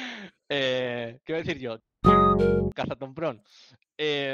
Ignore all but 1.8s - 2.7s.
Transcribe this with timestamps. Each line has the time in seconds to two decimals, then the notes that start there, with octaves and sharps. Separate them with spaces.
2.04 F#1 F#3 G#3 D#6
2.39 A#4